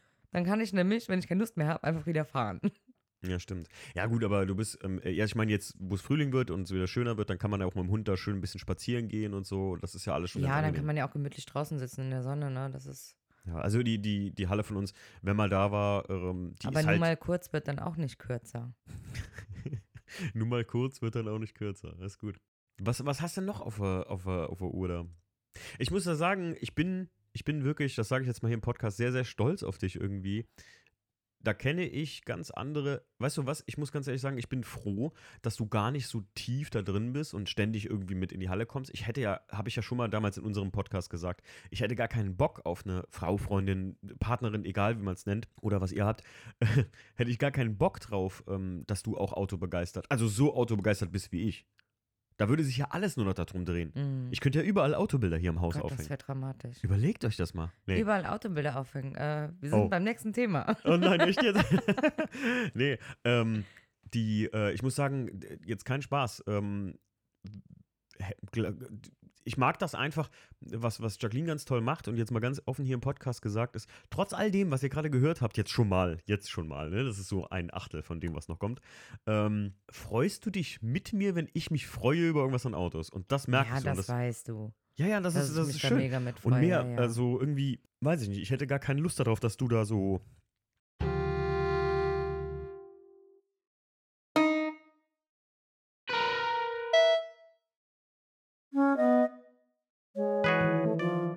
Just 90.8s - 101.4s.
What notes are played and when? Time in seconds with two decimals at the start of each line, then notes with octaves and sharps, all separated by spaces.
91.00 D2 C#3 F3 F4 G4
94.36 D#4
96.09 A#4 B4
96.93 E5
98.73 C#4
98.96 B3 D#5
100.16 G#3 C#5
100.44 E3 F#4 G#4 B4
100.60 D#3 E3
100.83 A3
100.99 F3 F4 D5